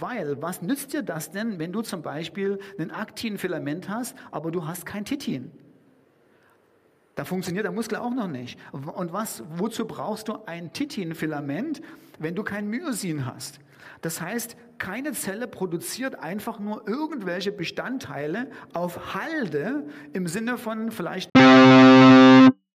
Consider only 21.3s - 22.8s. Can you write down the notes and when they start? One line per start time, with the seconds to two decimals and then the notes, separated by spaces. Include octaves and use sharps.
21.36 C4 G4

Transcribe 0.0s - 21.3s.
Weil, was nützt dir das denn, wenn du zum Beispiel einen Aktinfilament hast, aber du hast kein Titin? Da funktioniert der Muskel auch noch nicht. Und was, wozu brauchst du ein Titinfilament, wenn du kein Myosin hast? Das heißt, keine Zelle produziert einfach nur irgendwelche Bestandteile auf Halde im Sinne von, vielleicht